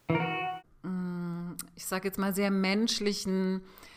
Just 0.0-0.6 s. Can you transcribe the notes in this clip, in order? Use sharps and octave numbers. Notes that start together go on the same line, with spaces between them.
E3
A#4
F#4